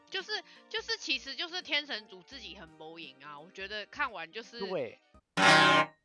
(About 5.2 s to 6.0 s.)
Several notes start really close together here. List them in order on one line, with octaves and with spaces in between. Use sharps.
F#2 A#2 D#3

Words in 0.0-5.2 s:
就是就是，其实就是天神族自己很谋赢啊！我觉得看完就是，对，